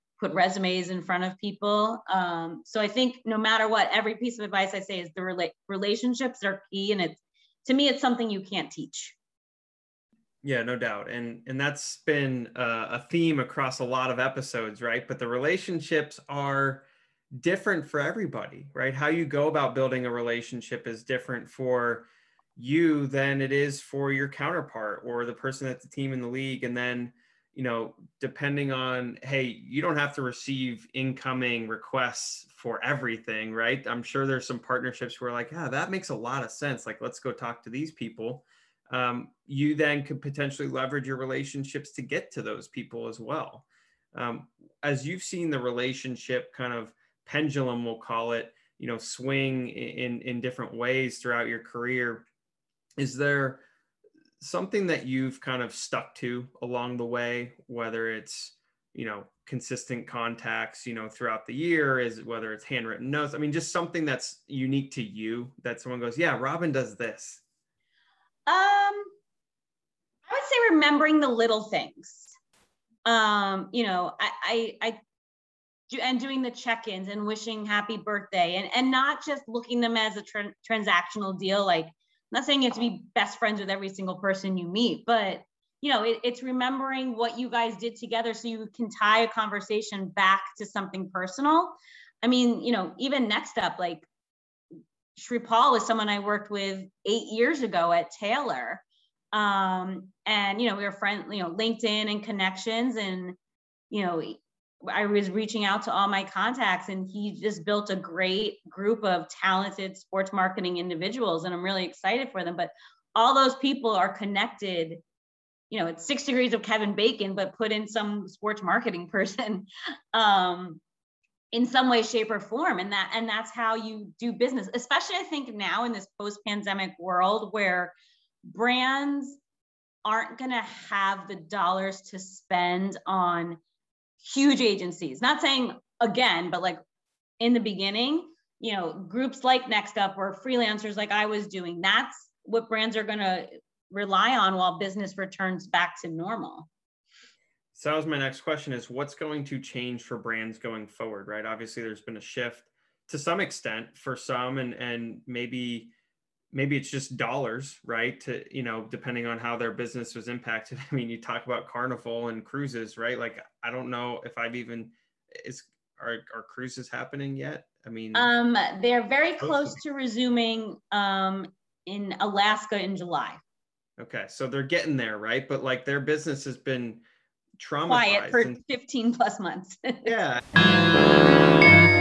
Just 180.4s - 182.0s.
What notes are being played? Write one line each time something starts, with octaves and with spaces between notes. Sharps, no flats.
G#2 E3 F#3 F4 G#6
D2
C#4
G2 D#4 F4 C#7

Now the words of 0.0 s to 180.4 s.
put resumes in front of people. Um, so I think no matter what, every piece of advice I say is the rela- relationships are key, and it's to me it's something you can't teach. Yeah, no doubt, and and that's been uh, a theme across a lot of episodes, right? But the relationships are different for everybody, right? How you go about building a relationship is different for you than it is for your counterpart or the person at the team in the league and then you know depending on hey you don't have to receive incoming requests for everything right? I'm sure there's some partnerships where like yeah that makes a lot of sense. Like let's go talk to these people. Um, you then could potentially leverage your relationships to get to those people as well. Um, as you've seen the relationship kind of pendulum we'll call it you know swing in in different ways throughout your career is there something that you've kind of stuck to along the way whether it's you know consistent contacts you know throughout the year is whether it's handwritten notes? I mean just something that's unique to you that someone goes yeah robin does this. Um i would say remembering the little things. Um you know i i, I and doing the check-ins and wishing happy birthday and and not just looking them as a tra- transactional deal like I'm not saying you have to be best friends with every single person you meet, but you know, it, it's remembering what you guys did together so you can tie a conversation back to something personal. I mean, you know, even next up, like Shri Paul is someone I worked with eight years ago at Taylor. Um, and you know, we were friends, you know, LinkedIn and connections, and you know, I was reaching out to all my contacts, and he just built a great group of talented sports marketing individuals, and I'm really excited for them. But all those people are connected. You know, it's six degrees of Kevin Bacon, but put in some sports marketing person um, in some way, shape, or form, and that and that's how you do business. Especially, I think now in this post-pandemic world where brands aren't going to have the dollars to spend on huge agencies. Not saying again, but like in the beginning, you know, groups like Next Up or freelancers like I was doing, that's what brands are going to rely on while business returns back to normal. So that was my next question is what's going to change for brands going forward, right? Obviously there's been a shift to some extent for some and and maybe maybe it's just dollars, right? To, you know, depending on how their business was impacted. I mean, you talk about carnival and cruises, right? Like, I don't know if I've even, is, are, are cruises happening yet? I mean, um, they're very close to resuming um, in Alaska in July. Okay. So they're getting there, right? But like their business has been traumatized. Quiet for and, 15 plus months. yeah.